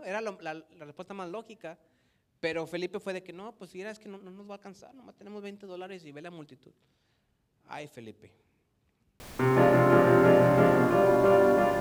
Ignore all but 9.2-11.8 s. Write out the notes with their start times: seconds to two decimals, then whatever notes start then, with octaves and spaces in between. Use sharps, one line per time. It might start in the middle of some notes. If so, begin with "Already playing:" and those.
9.39 C3
9.56 F3 G#3 D4 F4
9.74 C3
9.90 F3 G#3 D4 F4
10.06 C3
10.23 F3 G#3 D4 F4
10.40 C3
10.57 F3 G#3 D4 F4
10.74 B2
10.91 G3 D4 F4
11.07 B2
11.23 G3 D4 F4
11.40 B2
11.57 G3 D4 F4